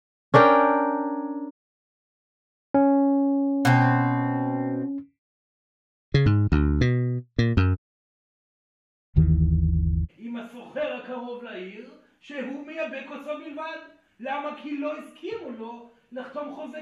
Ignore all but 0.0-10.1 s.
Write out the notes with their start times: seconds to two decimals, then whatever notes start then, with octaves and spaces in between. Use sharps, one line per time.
0.34 C#4 D4 A#4 G5
2.74 C#4
3.65 B2 C4
6.14 C#3
6.26 G#2
6.52 D2
6.81 B2
7.39 A#2
7.57 F#2
9.16 G1 D#2 D#3 E3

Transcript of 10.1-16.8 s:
עם הסוחר הקרוב לעיר שהוא מייבא כוסות בלבד. למה? כי לא הסכימו לו לחתום חוזה